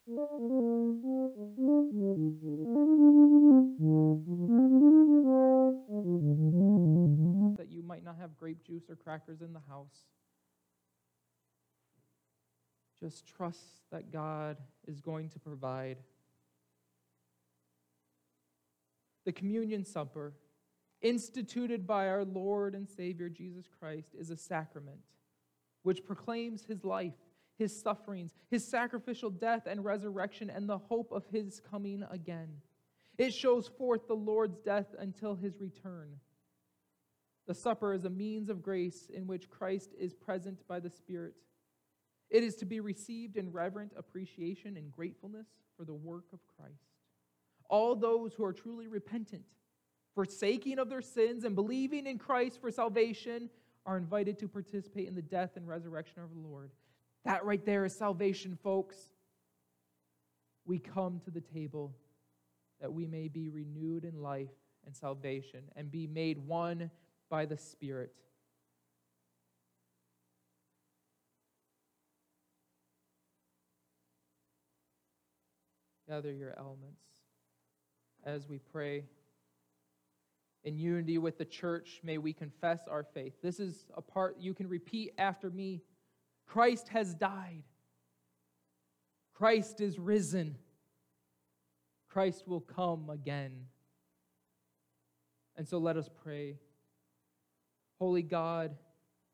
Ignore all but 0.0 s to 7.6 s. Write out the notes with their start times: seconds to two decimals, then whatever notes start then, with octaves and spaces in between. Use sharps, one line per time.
0.07 A#3
0.17 D4
0.28 D4
0.39 A#3
0.50 C4
0.60 A#3
1.03 C4
1.35 G#3
1.57 C4
1.68 D4
1.91 G#3
2.00 G3
2.16 D#3
2.41 D#3
2.49 D3
2.57 D#3
2.65 A#3
2.75 D4
2.86 D#4
2.98 D4
3.13 D4
3.30 D4
3.41 D4
3.51 C4
3.78 D#3
4.26 F3
4.37 F3
4.48 A#3
4.58 C4
4.70 C4
4.81 D4
4.91 D#4
5.07 D4
5.23 C4
5.88 G#3
6.04 F3
6.21 D3
6.37 D#3
6.52 F3
6.60 G3
6.69 G#3
6.77 F3
6.85 D#3
6.96 F3
7.06 D3
7.17 D#3
7.25 F3
7.34 G3
7.41 G#3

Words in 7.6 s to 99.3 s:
that you might not have grape juice or crackers in the house. Just trust that God is going to provide. The communion supper, instituted by our Lord and Savior Jesus Christ, is a sacrament which proclaims his life his sufferings, his sacrificial death and resurrection, and the hope of his coming again. It shows forth the Lord's death until his return. The supper is a means of grace in which Christ is present by the Spirit. It is to be received in reverent appreciation and gratefulness for the work of Christ. All those who are truly repentant, forsaking of their sins and believing in Christ for salvation, are invited to participate in the death and resurrection of the Lord. That right there is salvation, folks. We come to the table that we may be renewed in life and salvation and be made one by the Spirit. Gather your elements as we pray. In unity with the church, may we confess our faith. This is a part you can repeat after me. Christ has died. Christ is risen. Christ will come again. And so let us pray. Holy God,